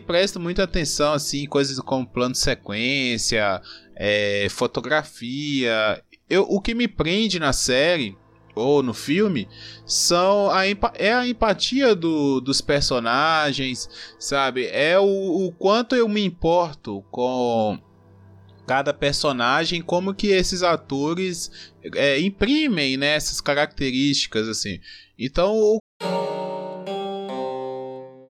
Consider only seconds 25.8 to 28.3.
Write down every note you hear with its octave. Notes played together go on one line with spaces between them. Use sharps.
D#3 F#3 D4 G#4 A#4
G3
C3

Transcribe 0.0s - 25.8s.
presto muita atenção assim, em coisas como plano de sequência, é, fotografia. Eu, o que me prende na série ou no filme são a, é a empatia do- dos personagens, sabe? É o, o quanto eu me importo com cada personagem, como que esses atores é, imprimem né, essas características assim. Então o